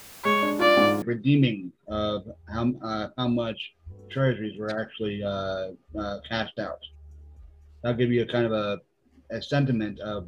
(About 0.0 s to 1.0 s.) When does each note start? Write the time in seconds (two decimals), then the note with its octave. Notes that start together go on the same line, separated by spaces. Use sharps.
0.24 G#3 C#5
0.42 D4
0.59 F4 D5
0.77 G#2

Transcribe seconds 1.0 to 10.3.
redeeming of how uh, how much treasuries were actually uh, uh, cashed out. That'll give you a kind of a, a sentiment of